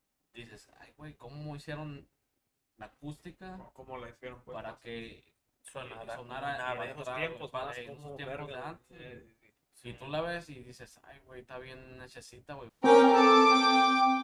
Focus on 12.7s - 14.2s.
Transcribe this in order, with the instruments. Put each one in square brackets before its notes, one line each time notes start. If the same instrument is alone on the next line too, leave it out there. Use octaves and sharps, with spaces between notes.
[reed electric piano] C4 [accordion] C#4 G5 D6 [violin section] A#4
[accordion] A4 A5 [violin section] D6
[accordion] G5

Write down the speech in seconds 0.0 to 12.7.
dices, ay, güey, ¿cómo hicieron la acústica ¿Cómo la hicieron, pues? para que Sonara, sonara en tiempos, para más en como esos tiempos de antes? eh. Si tú la ves y dices, ay, güey, está bien necesita, güey.